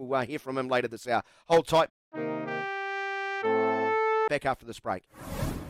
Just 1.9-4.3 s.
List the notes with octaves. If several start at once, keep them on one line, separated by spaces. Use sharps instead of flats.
C3 D#3 A#3 D#4
G4
A2 A3 C4 A4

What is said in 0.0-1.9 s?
We'll uh, hear from him later this hour. Hold tight.